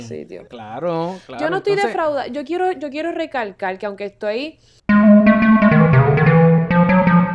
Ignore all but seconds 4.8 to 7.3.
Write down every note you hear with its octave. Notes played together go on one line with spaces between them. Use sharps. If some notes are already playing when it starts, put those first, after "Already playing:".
G#3
A3
G#3
A3
A3
G#3
D#3
E3
C3
C#3
D3
D#3
E3
F3
F#3
F3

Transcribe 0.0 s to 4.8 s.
sitio. Claro, claro. Yo no estoy Entonces, defraudada. Yo quiero, yo quiero recalcar que aunque estoy